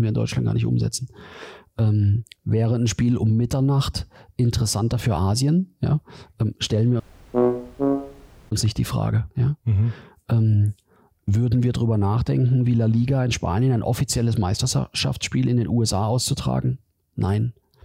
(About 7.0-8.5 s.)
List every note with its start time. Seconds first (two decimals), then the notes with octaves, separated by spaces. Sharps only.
7.35 B2
7.80 C#3